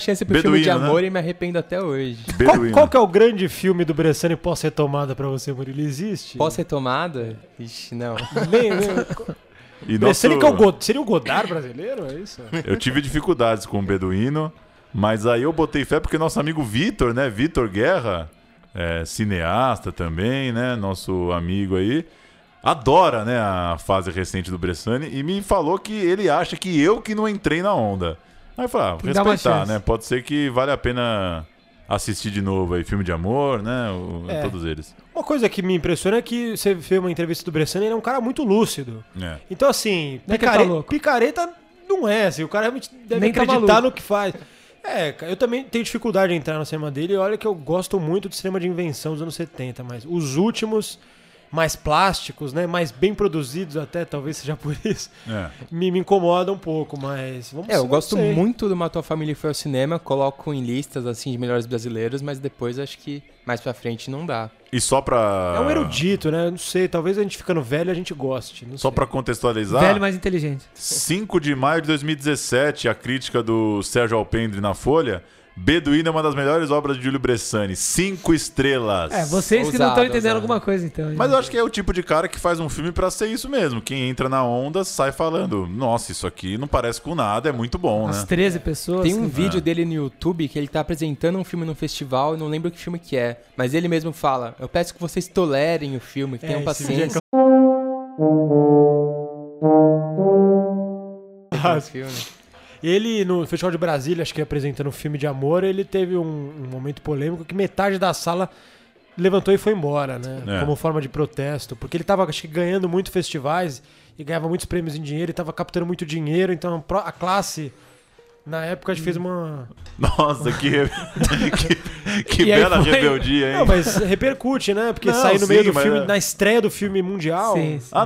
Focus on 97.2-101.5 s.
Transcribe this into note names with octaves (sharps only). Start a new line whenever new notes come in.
C4
D#3
D3
D#3
G3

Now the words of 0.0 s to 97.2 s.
chance pro Beduíno, filme de amor né? e me arrependo até hoje. Qual, qual, que é o grande filme do Bressani pós-retomada pra você, Murilo? Existe? Pós-retomada? Ixi, não. nem, nem. E nosso... Seria, o God... Seria o Godard brasileiro? É isso? Eu tive dificuldades com o Beduíno. Mas aí eu botei fé porque nosso amigo Vitor, né? Vitor Guerra, é, cineasta também, né? Nosso amigo aí. Adora, né, a fase recente do Bressani e me falou que ele acha que eu que não entrei na onda. Aí eu falei, ah, respeitar, né? Pode ser que vale a pena assistir de novo aí, filme de amor, né? O, é. Todos eles. Uma coisa que me impressiona é que você vê uma entrevista do Bressani, ele é um cara muito lúcido. É. Então, assim, é picare... tá picareta não é, assim, o cara realmente deve Nem acreditar tá no que faz. É, eu também tenho dificuldade de entrar no cinema dele. Olha que eu gosto muito do cinema de invenção dos anos 70, mas os últimos mais plásticos, né, mais bem produzidos até, talvez seja por isso, é. me, me incomoda um pouco, mas vamos É, eu gosto sei. muito do Matou a Família Foi ao Cinema, coloco em listas assim de melhores brasileiros, mas depois acho que mais pra frente não dá. E só pra. É um erudito, né? Não sei, talvez a gente ficando velho a gente goste. Só sei. pra contextualizar. Velho mais inteligente. 5 de maio de 2017, a crítica do Sérgio Alpendre na Folha. Beduíno é uma das melhores obras de Júlio Bressani. Cinco estrelas. É, vocês que não estão entendendo ousado. alguma coisa, então. Mas eu acho que é o tipo de cara que faz um filme para ser isso mesmo. Quem entra na onda sai falando: Nossa, isso aqui não parece com nada, é muito bom, As né? 13 pessoas. Tem um vídeo é. dele no YouTube que ele tá apresentando um filme no festival, não lembro que filme que é. Mas ele mesmo fala: Eu peço que vocês tolerem o filme, que é, tenham paciência